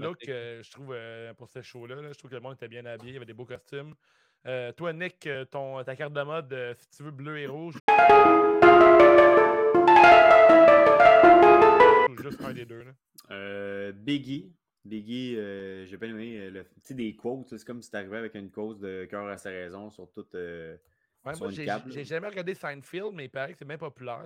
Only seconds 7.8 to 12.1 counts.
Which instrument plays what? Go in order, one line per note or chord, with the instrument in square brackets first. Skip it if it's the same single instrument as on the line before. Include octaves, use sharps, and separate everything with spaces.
[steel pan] A4 G#5
F5
G#4 G#5
E4
F4 G#4 F5
E5
F4 D5
D5
A4
F4
A5
G#5
F5
A4 E5
E5
E4 E5
D5
A4 D5
F5
E5
E4 F4 F5
G#4 G#5
A4 A5
B4 B5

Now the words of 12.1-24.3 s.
ou juste un des deux. Là? Euh, Biggie. Biggie, euh, j'ai bien aimé. euh, le- Tu sais, des quotes. C'est comme si t'arrivais avec une cause de cœur à sa raison sur toute. euh, Ouais, Sur moi, j'ai jamais regardé Seinfeld, mais il paraît que c'est bien populaire.